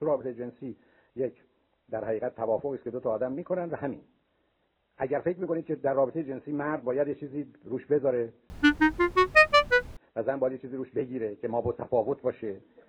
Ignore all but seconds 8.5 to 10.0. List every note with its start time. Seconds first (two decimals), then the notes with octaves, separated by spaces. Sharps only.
8.63 D4
8.81 D#4
9.00 F4
9.17 F#4
9.36 D#5
9.53 D5
9.72 B4